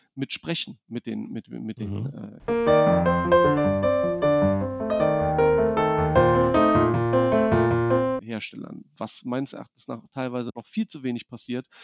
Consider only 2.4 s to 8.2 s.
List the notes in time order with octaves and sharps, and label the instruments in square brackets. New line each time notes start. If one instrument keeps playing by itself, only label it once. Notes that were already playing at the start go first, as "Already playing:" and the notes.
[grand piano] A#3
D#3 D5
F2
C4 C5
F3
C5
D3
D5
G2
C4 D5
F3
D3 D5
G2
C4
A3
D#5
D#3 D5
D#2
C4 A#4
A3
D#3 A4
D#2
A#2 C5
C4
A3 D#4
A#2
A#2
C4
A3
A#2
A#2
C4